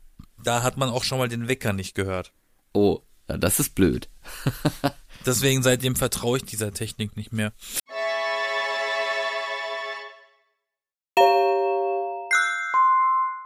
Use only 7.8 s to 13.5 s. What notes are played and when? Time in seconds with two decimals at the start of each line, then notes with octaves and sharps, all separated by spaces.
7.92 G#4 C#5 E5 B5 C#6 A6
11.17 G4 C#5 F5 A#5 E7
12.31 E6 F#6 G6 C7
12.74 C6